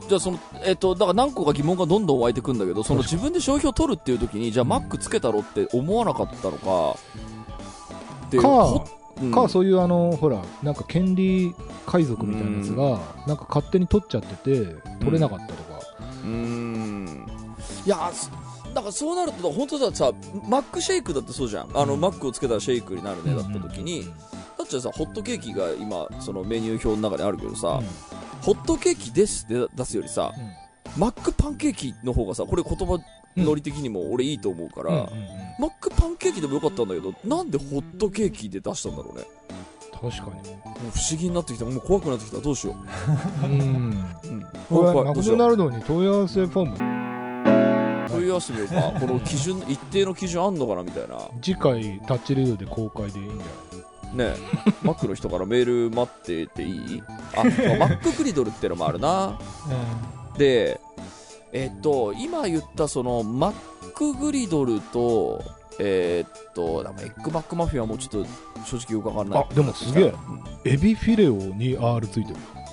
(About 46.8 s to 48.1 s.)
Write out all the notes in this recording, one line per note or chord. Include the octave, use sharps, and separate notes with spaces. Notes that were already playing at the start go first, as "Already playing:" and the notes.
Already playing: B2 G#3 B3
B2 G#3 C#4 E4